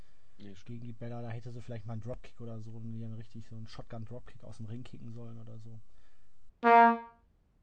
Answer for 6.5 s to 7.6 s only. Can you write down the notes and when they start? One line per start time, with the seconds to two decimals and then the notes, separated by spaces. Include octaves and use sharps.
6.64 A#3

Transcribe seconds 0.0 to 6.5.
Nee, gegen die Bella. Da hätte sie vielleicht mal einen Dropkick oder so, dann richtig so einen Shotgun-Dropkick aus dem Ring kicken sollen oder so.